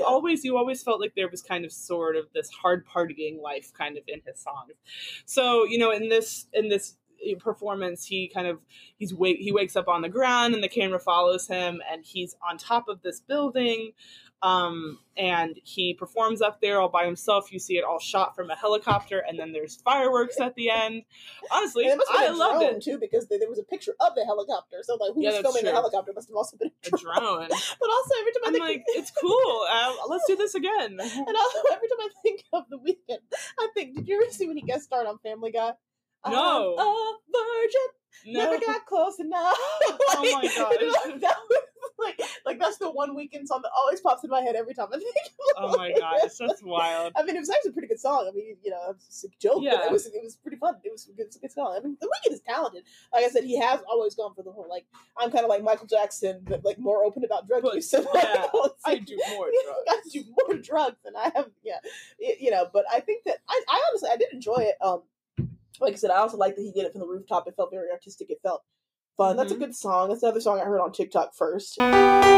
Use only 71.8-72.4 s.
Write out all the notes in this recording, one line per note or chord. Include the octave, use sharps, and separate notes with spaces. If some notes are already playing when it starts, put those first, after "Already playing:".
Already playing: B3
G4
G4